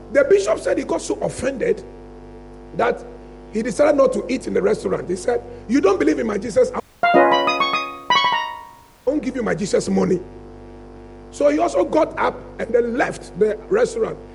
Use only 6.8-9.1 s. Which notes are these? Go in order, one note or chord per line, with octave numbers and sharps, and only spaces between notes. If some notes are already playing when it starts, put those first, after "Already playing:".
F5
C#4 F4 B4 D#5
B5
D#6
C#6
D#6
B5
C#6
B5
A#5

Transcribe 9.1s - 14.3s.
won't give you my Jesus money. So he also got up and then left the restaurant.